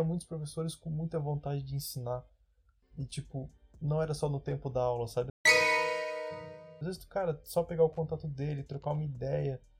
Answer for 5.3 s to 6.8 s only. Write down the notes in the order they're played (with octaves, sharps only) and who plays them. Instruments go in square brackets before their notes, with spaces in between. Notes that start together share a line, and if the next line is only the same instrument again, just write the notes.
[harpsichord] D#4 A#4 B4 [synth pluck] B6 C#7 D#7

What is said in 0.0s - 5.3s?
muitos professores com muita vontade de ensinar e, tipo, não era só no tempo da aula, sabe?